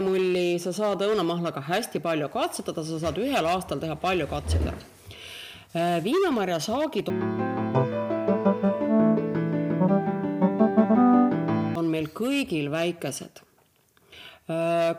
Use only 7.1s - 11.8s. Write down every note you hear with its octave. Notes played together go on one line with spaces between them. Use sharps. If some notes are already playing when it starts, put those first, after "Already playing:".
Already playing: A2 F#3
A2
C4
A2
C3 B4
D5
E4
G3 A3
G3 B4
G3 D5
A3 D4
E3
A3
E3
D4
E3
F#3
G3 G4
G3
D4
F#3 G3
A3 G4
G3 A3
A3
G3 B3
D4
E3
A2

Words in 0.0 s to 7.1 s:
mulli, sa saad õunamahlaga hästi palju katsetada, sa saad ühel aastal teha palju katseid ära Äh, viinamarjasaagid